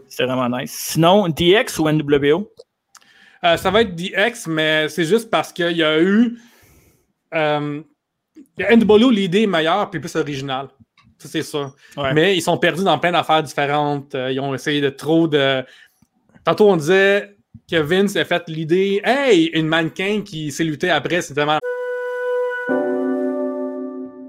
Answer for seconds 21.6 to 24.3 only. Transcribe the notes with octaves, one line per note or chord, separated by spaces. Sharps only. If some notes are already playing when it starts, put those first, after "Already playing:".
B4
C4 D4 F#4